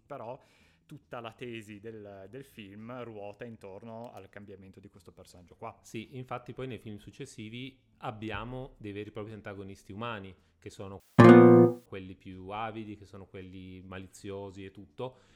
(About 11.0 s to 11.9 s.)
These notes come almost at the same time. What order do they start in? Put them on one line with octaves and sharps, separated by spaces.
A#2 F3 B3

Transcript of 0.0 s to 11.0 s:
Però tutta la tesi del, del, film ruota intorno al cambiamento di questo personaggio qua. Sì, infatti poi nei film successivi abbiamo dei veri e propri antagonisti umani, che sono